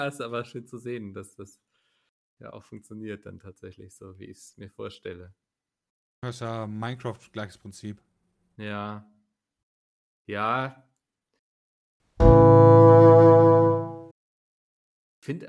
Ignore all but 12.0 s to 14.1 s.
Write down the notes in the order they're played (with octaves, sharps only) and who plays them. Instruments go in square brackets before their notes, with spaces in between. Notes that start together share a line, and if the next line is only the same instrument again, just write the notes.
[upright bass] A2 C#3 [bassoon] E3